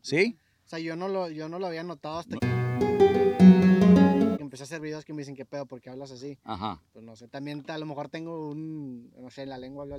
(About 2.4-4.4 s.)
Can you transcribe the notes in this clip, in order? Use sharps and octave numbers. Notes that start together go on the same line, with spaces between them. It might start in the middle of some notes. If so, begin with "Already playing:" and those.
B2
G#4
G4
B3
F#3
F#3
G#3
C#4
A3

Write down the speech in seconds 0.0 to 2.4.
¿Sí? O sea, yo no lo, yo no lo había notado hasta No.